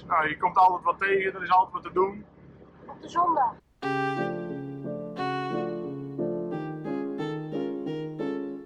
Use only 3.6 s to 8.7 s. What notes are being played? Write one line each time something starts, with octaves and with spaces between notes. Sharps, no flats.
C#3 G4
F3 A3 D4 F4
C#3
F3 A3 D4 F4
C#3 F#4
F3 A3 D4 F4
C#3
F3 A3 D4 F4
D#3 G4
G#3 C#4 F4 G#4
D#3 A4
G#3 C#4 F4 A#4
D#3 A#4
G#3 C#4 F4 A4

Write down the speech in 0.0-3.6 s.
Nou, je komt altijd wat tegen, er is altijd wat te doen. op de zondag.